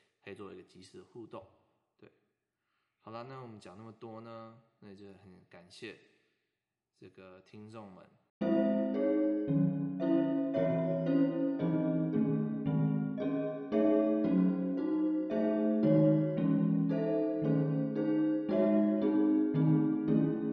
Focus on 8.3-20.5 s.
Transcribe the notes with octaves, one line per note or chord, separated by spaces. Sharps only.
G#3 C4 E4 C5 E5
D#4 G#4 C#5
D#3 F#3 C#4
C#4 E4 C5 E5
E3 C4 F#4 C#5 E5
C#4 E4 C5
E3 C4 D#4 G#4 D#5
D#3 A3 C#4 G#4
D#3 G#3 C4
C#4 G#4 D#5
A3 D#4 G#4 C#5 E5
F#3 C#4 F#4 C5
D#4 F#4 C5
A3 D#4 G#4 C5 E5
D#3 G#3 D#4 F#4 C#5
E3 G#3 C#4
D#4 A4 C5 E5
D#3 A3 C#4 G#4 C5
D#4 G#4 C5
G#3 D#4 F#4 C#5 E5
C4 D#4 G#4
D#3 A3 C4 D#4 G#4
D#3 A3 C#4 E4 G#4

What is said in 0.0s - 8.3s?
可以做一个及时的互动。对，好了，那我们讲那么多呢，那就很感谢这个听众们